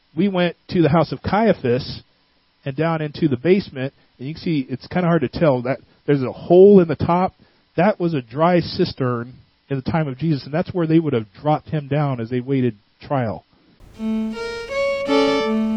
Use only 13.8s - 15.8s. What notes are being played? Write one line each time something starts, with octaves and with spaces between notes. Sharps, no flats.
A3
A#4
C#5
C#4 A4 D5
A3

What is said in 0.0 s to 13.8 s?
we went to the house of Caiaphas and down into the basement, and you can see it's kind of hard to tell that there's a hole in the top. That was a dry cistern in the time of Jesus, and that's where they would have dropped him down as they waited trial.